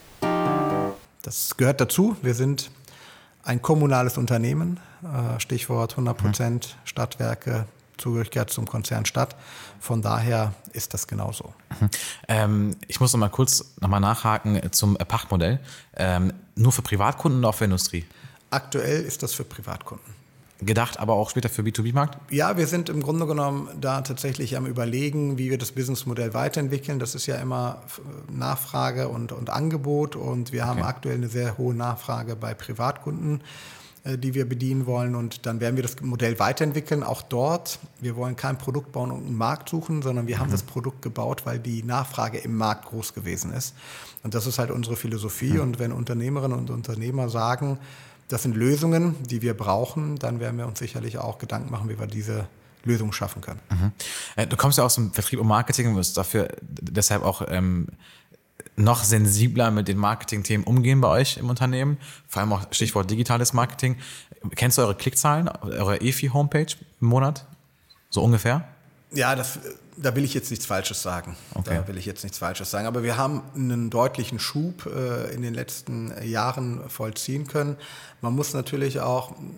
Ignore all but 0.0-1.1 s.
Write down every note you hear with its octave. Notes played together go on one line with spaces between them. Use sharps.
F3 D#4 G4
D3
G2